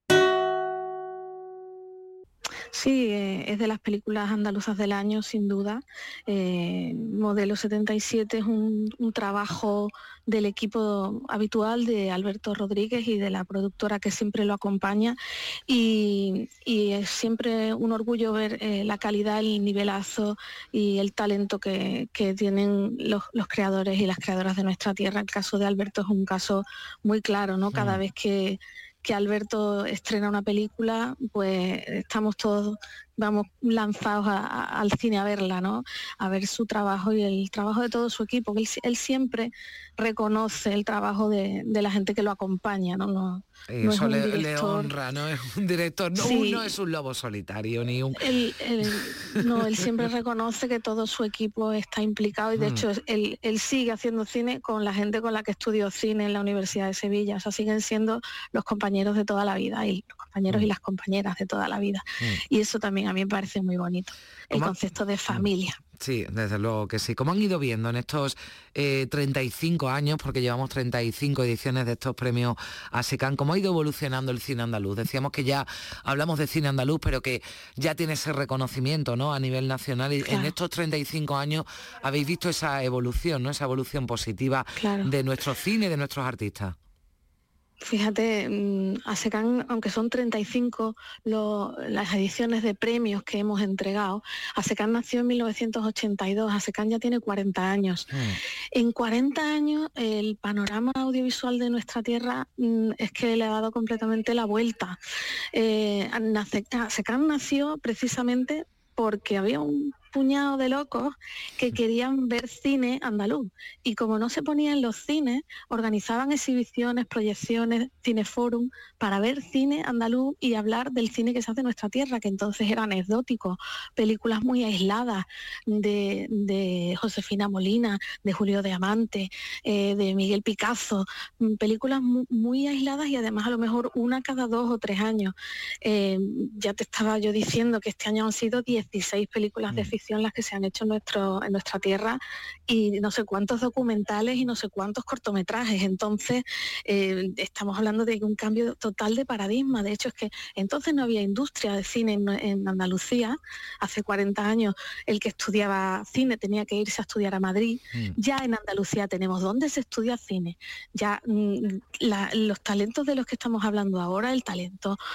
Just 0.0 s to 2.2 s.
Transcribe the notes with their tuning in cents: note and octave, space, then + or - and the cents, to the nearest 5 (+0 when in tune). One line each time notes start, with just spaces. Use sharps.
F#4 +15 E5 -25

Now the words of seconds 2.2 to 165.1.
Sí, eh, es de las películas andaluzas del año, sin duda. Eh, Modelo 77 es un, trabajo del equipo habitual de Alberto Rodríguez y de la productora que siempre lo acompaña. Y, es siempre un orgullo ver eh, la calidad, el nivelazo y el talento que, tienen los, creadores y las creadoras de nuestra tierra. El caso de Alberto es un caso muy claro, ¿no? Cada vez que que Alberto estrena una película, pues estamos todos, vamos, lanzados al cine a verla, ¿no? A ver su trabajo y el trabajo de todo su equipo. Él, él siempre reconoce el trabajo de, la gente que lo acompaña, ¿no? No eso le, honra, no es un director, no es un lobo solitario, ni un... Él, no, él siempre reconoce que todo su equipo está implicado y de mm. hecho él, sigue haciendo cine con la gente con la que estudió cine en la Universidad de Sevilla, o sea, siguen siendo los compañeros de toda la vida y los compañeros y mm. las compañeras de toda la vida. Mm. Y eso también a mí me parece muy bonito, el concepto de familia. Sí, desde luego que sí. ¿Cómo han ido viendo en estos 35 eh, años, porque llevamos 35 ediciones de estos premios ASECAN, cómo ha ido evolucionando el cine andaluz? Decíamos que ya hablamos de cine andaluz, pero que ya tiene ese reconocimiento ¿no? a nivel nacional y en estos 35 años habéis visto esa evolución, ¿no? esa evolución positiva de nuestro cine de nuestros artistas. Fíjate, mm, ASECAN, aunque son 35 las ediciones de premios que hemos entregado, ASECAN nació en 1982, ASECAN ya tiene 40 años. Mm. En 40 años el panorama audiovisual de nuestra tierra mm, es que le ha dado completamente la vuelta. Eh, ASECAN nació precisamente porque había un puñado de locos que querían ver cine andaluz. Y como no se ponía en los cines, organizaban exhibiciones, proyecciones, cineforum para ver cine andaluz y hablar del cine que se hace en nuestra tierra, que entonces era anecdótico, películas muy aisladas de, Josefina Molina, de Julio de Amante, eh, de Miguel Picasso, mm, películas muy, aisladas y además a lo mejor una cada dos o tres años. Eh, ya te estaba yo diciendo que este año han sido 16 películas de ficción las que se han hecho en, nuestro, en nuestra tierra y no sé cuántos documentales y no sé cuántos cortometrajes. Entonces, eh, estamos hablando de un cambio total de paradigma. De hecho, es que entonces no había industria de cine en, Andalucía. Hace 40 años el que estudiaba cine tenía que irse a estudiar a Madrid. Mm. Ya en Andalucía tenemos dónde se estudia cine. Ya mm, los talentos de los que estamos hablando ahora, el talento